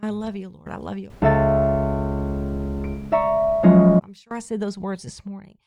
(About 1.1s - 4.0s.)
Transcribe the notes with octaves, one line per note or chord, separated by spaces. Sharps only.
C#2 A4 E5 A6
D7
D5 E5 A#5 C#6 B6 C#7
F3 F#3 G#3 C#4 F4 D#5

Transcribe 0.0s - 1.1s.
I love you, Lord. I love you.